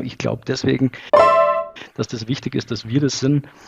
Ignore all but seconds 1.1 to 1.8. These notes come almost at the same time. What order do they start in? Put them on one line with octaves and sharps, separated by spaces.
D5 C6 E5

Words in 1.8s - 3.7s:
dass das wichtig ist, dass wir das sind,